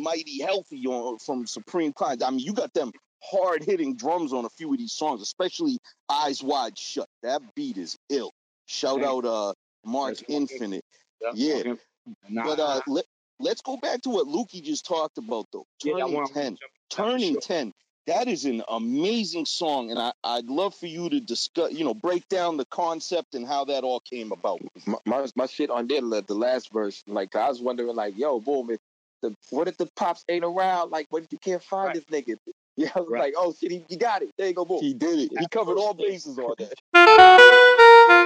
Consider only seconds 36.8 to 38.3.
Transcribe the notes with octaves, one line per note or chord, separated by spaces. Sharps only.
F4
A4
F#4
B4
B4
A#4
F4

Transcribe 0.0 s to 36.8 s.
Mighty Healthy on from Supreme Clientele. I mean, you got them hard hitting drums on a few of these songs, especially Eyes Wide Shut. That beat is ill. Shout out uh Mark That's Infinite. Yeah. fucking- Nah, But uh let, let's go back to what Lukey just talked about though. Turning wanna- 10. Turning Sure. 10. That is an amazing song, and I, I'd love for you to discuss, you know, break down the concept and how that all came about. my, my my shit on there, the the last verse. Like I was wondering, like, yo, boom, if the what if the pops ain't around? Like, what if you can't find Right. this nigga? Yeah, I was Right. like, oh shit, he, you got it. There you go, boom. He did it. He covered all bases on that.